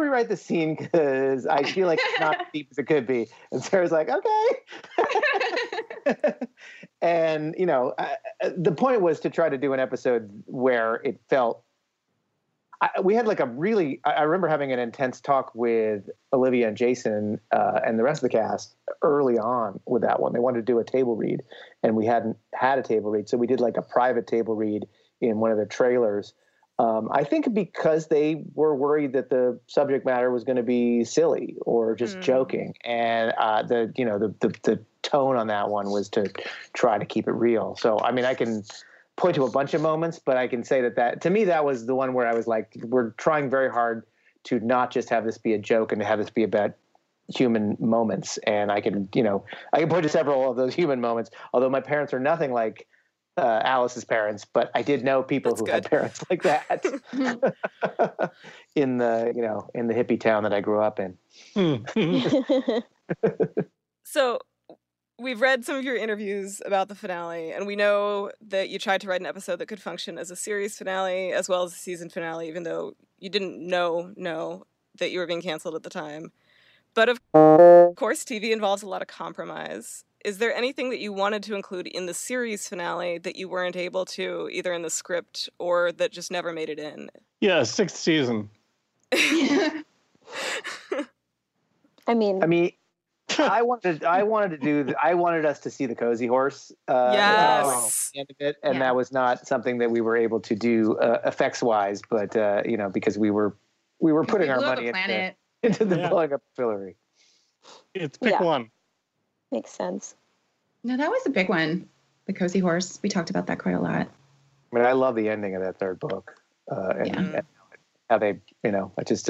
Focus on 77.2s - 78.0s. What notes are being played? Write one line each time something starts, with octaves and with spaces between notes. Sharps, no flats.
D#3
F3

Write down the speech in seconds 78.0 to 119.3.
course, TV involves a lot of compromise. Is there anything that you wanted to include in the series finale that you weren't able to, either in the script or that just never made it in? Yeah, sixth season. I mean, I mean, I wanted I wanted to do the, I wanted us to see the cozy horse uh, yes. end of it, and yeah. that was not something that we were able to do uh, effects wise, but uh, you know because we were we were putting we our money into, into the yeah. blowing up Fillory. It's pick yeah. one. Makes sense. No, that was a big one. The cozy horse. We talked about that quite a lot. I mean, I love the ending of that third book, uh, and, and how they you know it just